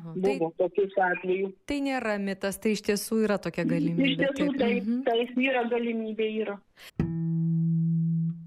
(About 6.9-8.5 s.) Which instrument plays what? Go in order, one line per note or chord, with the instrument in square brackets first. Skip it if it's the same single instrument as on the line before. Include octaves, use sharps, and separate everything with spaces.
[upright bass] E3